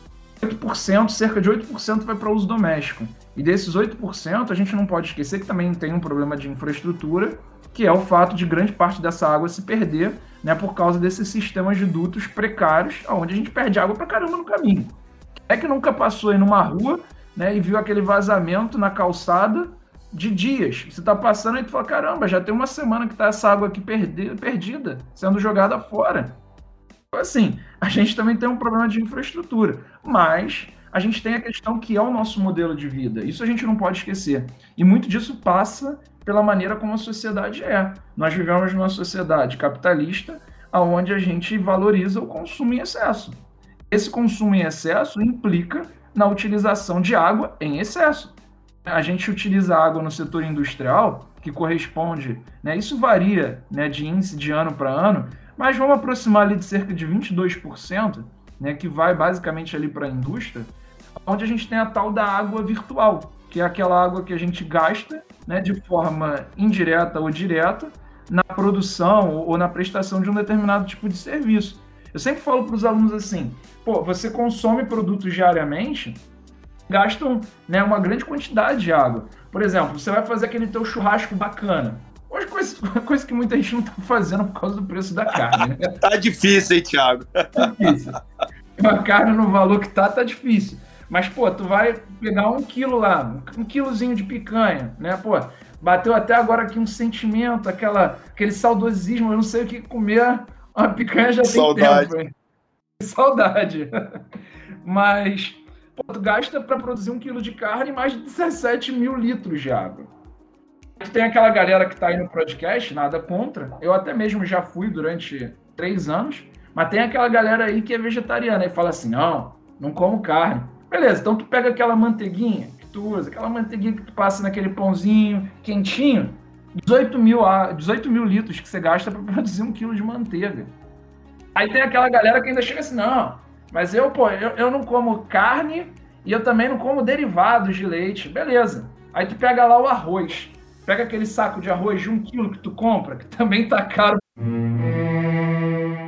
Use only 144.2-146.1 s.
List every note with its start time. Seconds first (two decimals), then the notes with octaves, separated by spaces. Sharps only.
144.39 A#2
144.78 E3